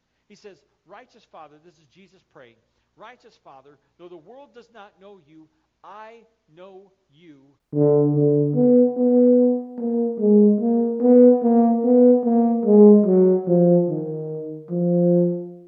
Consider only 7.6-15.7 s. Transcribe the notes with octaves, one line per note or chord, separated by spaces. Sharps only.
D3
D3
B3
B3
A#3
G#3
A#3
B3
A#3
B3
A#3
G#3
F#3
F3
D#3
F3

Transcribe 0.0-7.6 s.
He says, Righteous Father, this is Jesus praying, Righteous Father, though the world does not know you, I know you,